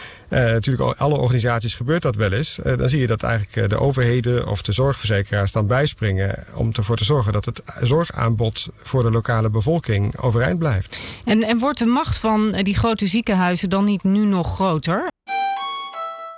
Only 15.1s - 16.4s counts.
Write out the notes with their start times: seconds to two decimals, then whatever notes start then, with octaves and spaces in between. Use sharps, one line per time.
15.29 G5
15.58 C#6
15.95 E5